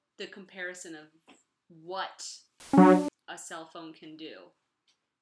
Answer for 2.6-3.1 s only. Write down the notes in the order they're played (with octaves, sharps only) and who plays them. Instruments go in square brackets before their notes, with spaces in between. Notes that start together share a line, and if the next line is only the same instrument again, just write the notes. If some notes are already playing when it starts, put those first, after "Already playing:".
[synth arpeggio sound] C#4
[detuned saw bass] F#3 [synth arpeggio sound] D4